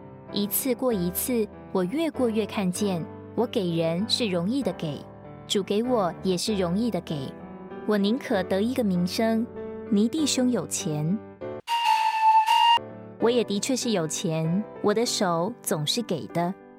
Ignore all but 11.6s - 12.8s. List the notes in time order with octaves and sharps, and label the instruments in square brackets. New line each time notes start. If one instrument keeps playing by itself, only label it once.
[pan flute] A#5
A5
A#5